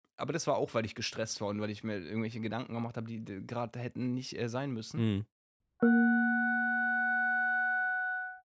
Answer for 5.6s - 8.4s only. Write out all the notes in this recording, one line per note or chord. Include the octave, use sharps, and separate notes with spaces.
A#3 F#5